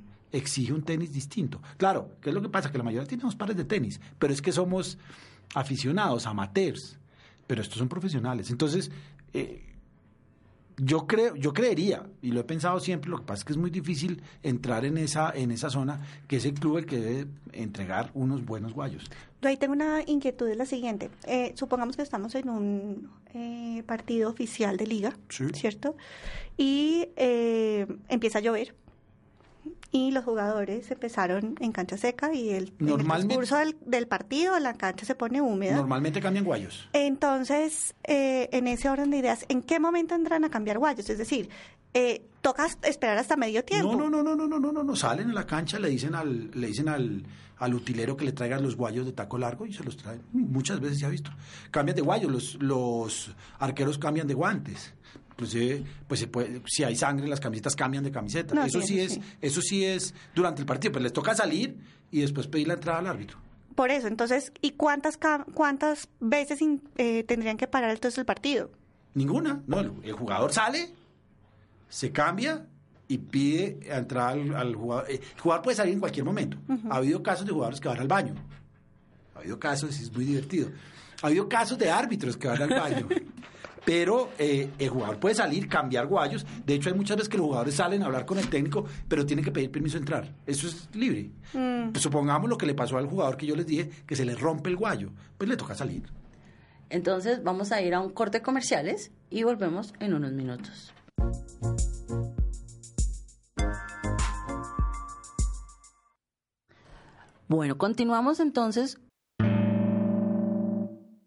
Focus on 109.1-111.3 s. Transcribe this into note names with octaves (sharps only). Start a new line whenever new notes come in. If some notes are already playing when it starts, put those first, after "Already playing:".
A2 G3